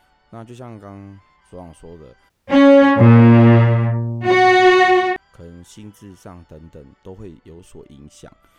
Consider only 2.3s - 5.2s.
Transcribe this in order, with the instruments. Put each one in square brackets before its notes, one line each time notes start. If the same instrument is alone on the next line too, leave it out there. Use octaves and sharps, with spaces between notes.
[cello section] C#4
A#2
F#4